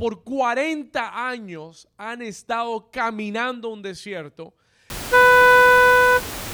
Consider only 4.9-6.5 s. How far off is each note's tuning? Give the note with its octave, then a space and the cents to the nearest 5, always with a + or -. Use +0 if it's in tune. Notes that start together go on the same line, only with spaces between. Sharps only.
B4 +15